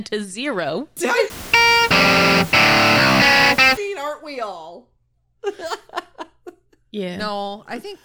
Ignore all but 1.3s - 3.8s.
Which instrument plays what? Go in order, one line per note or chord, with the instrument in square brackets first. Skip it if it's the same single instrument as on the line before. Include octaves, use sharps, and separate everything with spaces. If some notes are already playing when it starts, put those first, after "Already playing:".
[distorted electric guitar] A#4
F2 G3
A2 D3
C2
B3 C#4
C4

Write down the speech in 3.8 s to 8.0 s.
mean, aren't we all? Yeah. no, I think